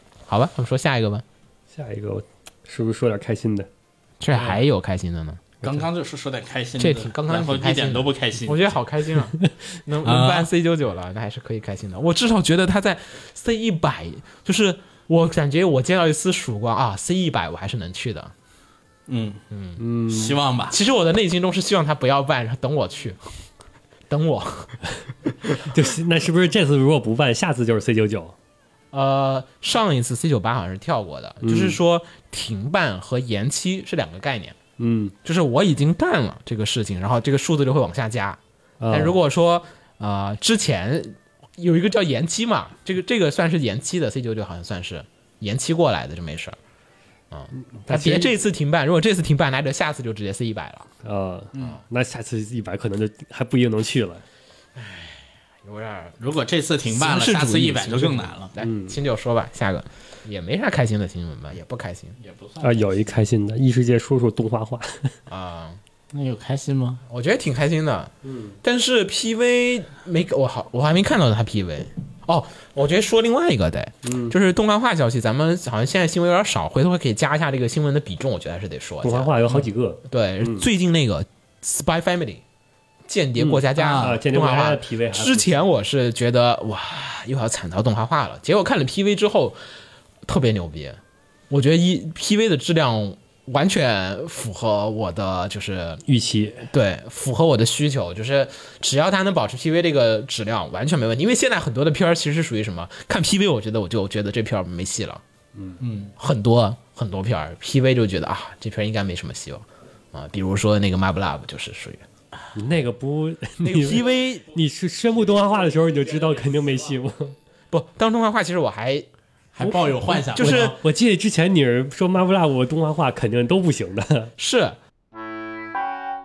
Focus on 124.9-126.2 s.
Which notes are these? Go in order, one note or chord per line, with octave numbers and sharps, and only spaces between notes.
A2 E4
C#4 F#4 G5 B5